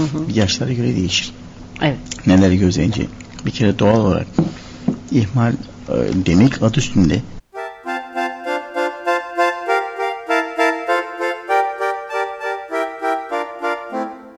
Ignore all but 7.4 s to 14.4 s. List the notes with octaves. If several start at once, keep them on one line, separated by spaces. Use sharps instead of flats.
G4 A#4 E5 A5
C4 F4 C5 F5 A5
C4 F4 C5 F5 A5
D4 F4 C5 F5
D4 F4 C5 F5
F4 C5 F5 A5
F4 C5 F5 A5
G4 A#4 F5
G4 A#4 F5
E4 A#4 F5 A5
E4 A#4 F5 A5
F4 A4 C5 F5
F4 A4 C5 F5
G4 A#4 D5 G5
G4 A#4 D5 G5
G4 A#4 D5 A5
G4 A#4 D5 A5
E4 G4 A#4 E5 G5
E4 G4 A#4 E5 G5
D4 F4 A#4 D5 F5
D4 F4 A#4 D5 F5
A3 C4 E4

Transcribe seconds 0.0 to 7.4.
Yaşlara göre değişir Evet. neler gözleneceği. Bir kere doğal olarak ihmal e, demek adı üstünde